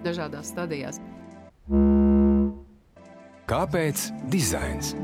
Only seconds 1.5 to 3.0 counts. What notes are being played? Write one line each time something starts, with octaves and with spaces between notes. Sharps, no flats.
C#2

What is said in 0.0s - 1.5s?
dažādās stadijās.